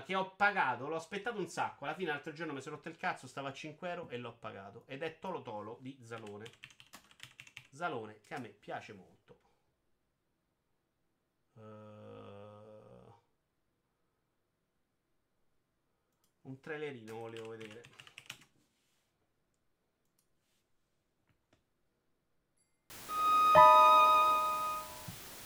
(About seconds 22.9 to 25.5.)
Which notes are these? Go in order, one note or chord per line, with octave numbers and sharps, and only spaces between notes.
D#6
D#5 A5 B5